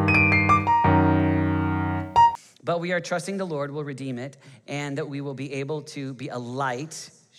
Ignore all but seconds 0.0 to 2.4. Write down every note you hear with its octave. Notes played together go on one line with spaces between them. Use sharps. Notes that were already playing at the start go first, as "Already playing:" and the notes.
Already playing: G2 D#3
D#7
D7
C7
D6
A#5
F#2 D#3
A#5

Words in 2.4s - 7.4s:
But we are trusting the Lord will redeem it and that we will be able to be a light.